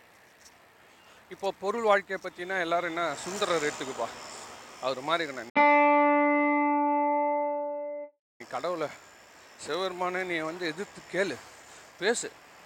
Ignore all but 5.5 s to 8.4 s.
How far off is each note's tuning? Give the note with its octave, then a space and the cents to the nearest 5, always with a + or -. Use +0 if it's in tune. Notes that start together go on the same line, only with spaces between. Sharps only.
D4 -10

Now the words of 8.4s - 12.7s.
நீ கடவுளை சிவபெருமானே நீ வந்து எதிர்த்து கேளு. பேசு.